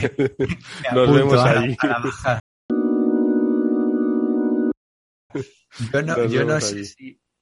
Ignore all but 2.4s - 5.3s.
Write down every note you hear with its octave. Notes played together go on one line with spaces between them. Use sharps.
A#3 B3 D4 D#4 F#4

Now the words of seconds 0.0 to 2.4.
nos vemos ahí.